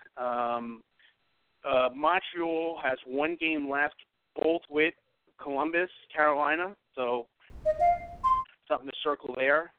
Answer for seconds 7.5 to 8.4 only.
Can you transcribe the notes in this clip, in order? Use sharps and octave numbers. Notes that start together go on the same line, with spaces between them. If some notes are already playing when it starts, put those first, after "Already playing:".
D#5
F5
C6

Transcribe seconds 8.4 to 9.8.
something to circle there.